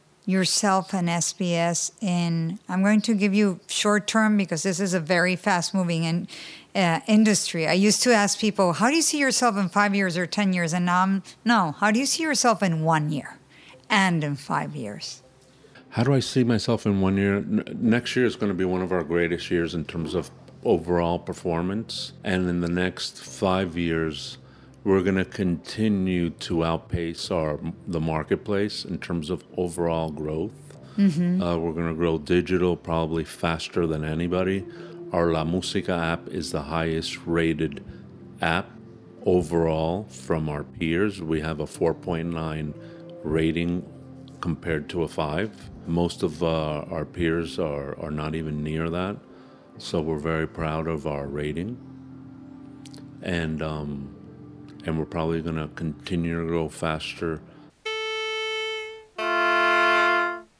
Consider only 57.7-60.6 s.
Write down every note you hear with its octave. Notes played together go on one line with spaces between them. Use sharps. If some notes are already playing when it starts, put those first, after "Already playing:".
A4
A3 F4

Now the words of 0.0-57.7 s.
yourself and SBS in? I'm going to give you short term because this is a very fast moving in, uh, industry. I used to ask people, "How do you see yourself in five years or ten years?" And now, I'm, no. How do you see yourself in one year, and in five years? How do I see myself in one year? N- next year is going to be one of our greatest years in terms of overall performance. And in the next five years, we're going to continue to outpace our the marketplace in terms of overall growth. Uh, we're going to grow digital probably faster than anybody. Our La Música app is the highest rated app overall from our peers. We have a 4.9 rating compared to a 5. Most of uh, our peers are, are not even near that. So we're very proud of our rating. And, um, and we're probably going to continue to grow faster